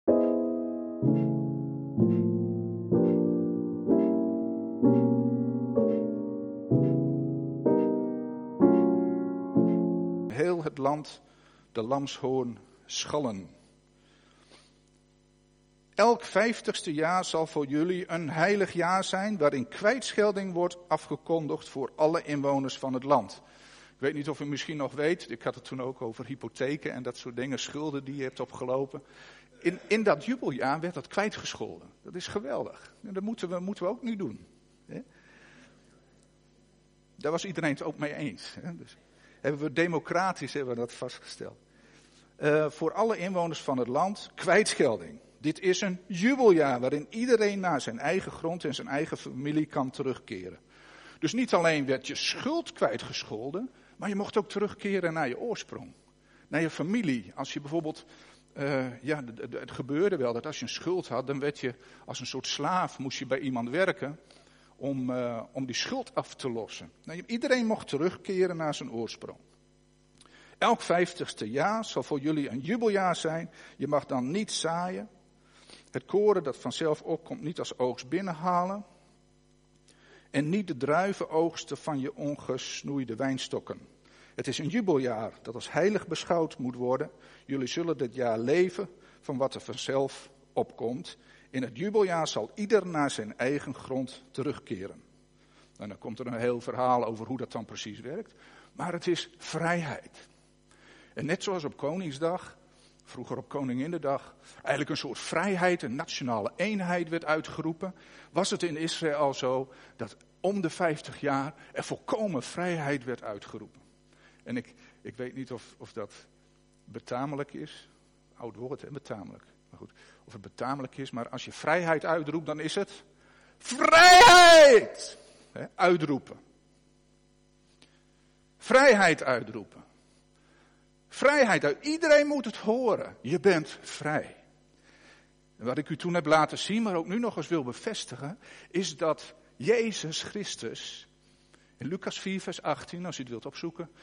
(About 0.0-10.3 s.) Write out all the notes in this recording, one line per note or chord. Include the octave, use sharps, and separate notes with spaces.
B3 E4 G#4 C5 D#5
C#3 E3 A3 C#4
A2 F3 A#3
F3 A#3 D4 G4 B4
G3 A#3 C#4 E4
B2 G3 A#3 C#4
A3 D4 G4 A#4 C#5
C#3 E3 G3 B3 E4
G3 B3 D#4 G4 A#4
F#3 A3 C#4 F4
F3 A3 C#4